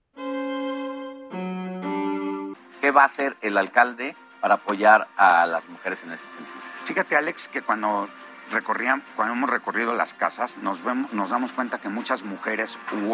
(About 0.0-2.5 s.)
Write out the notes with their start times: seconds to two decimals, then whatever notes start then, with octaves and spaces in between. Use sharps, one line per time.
0.16 C#4 C5
1.31 F#3
1.82 G3 D4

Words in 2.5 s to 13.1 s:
¿Qué va a hacer el alcalde para apoyar a las mujeres en ese sentido? Fíjate, Alex, que cuando recorrían, cuando hemos recorrido las casas, nos, damos cuenta que muchas mujeres u